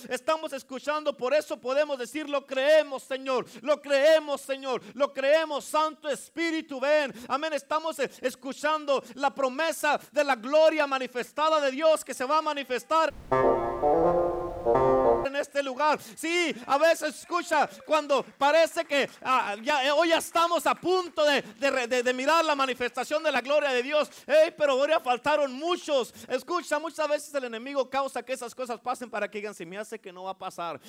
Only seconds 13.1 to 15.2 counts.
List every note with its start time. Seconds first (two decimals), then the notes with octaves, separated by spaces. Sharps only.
13.32 C3
13.43 A#2
13.83 D3
13.93 E3
14.03 F3
14.65 A#2
14.74 C3
15.04 A#2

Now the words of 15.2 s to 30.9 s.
en este lugar. Sí, a veces escucha cuando parece que ah, ya, eh, hoy ya estamos a punto de, mirar la manifestación de la gloria de Dios. Hey, pero ahora faltaron muchos. Escucha, muchas veces el enemigo causa que esas cosas pasen para que digan, si me hace que no va a pasar.